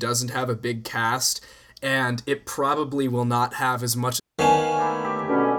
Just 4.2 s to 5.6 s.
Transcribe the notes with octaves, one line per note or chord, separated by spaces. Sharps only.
D#3 B3 C#4 D4 F5 G#5
A3 A#3 E4
G4 E5
B2 D3 C#4